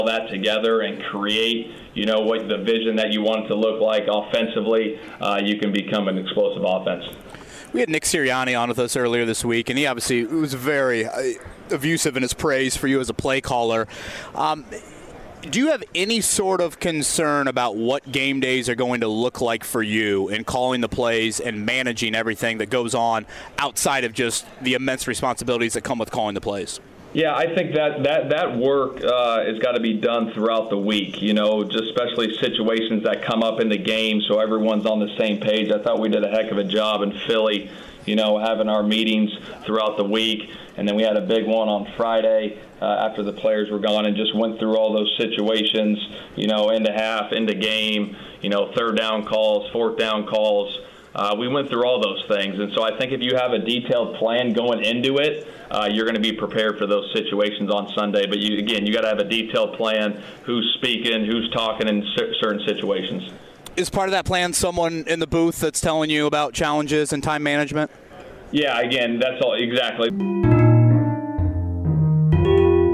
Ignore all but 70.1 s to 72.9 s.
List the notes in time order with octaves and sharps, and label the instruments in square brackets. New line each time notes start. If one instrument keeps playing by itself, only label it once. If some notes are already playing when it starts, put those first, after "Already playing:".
Already playing: [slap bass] G3
[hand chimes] F4
[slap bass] A#2 [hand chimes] D#4
[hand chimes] D4
D#4
[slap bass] D4
F2
D#3
[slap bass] F2 [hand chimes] F4
[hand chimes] G4
F4